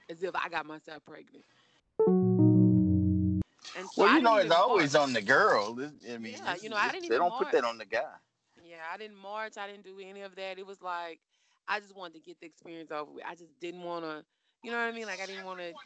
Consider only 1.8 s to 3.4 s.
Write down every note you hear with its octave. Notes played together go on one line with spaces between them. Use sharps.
A4
F#3 F#4
A#2
A#2 D#4
F#3
F#2
F#2
F#2